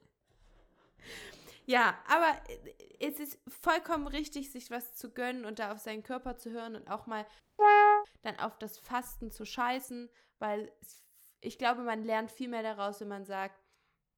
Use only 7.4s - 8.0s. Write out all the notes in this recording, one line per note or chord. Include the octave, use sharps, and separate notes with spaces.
G#4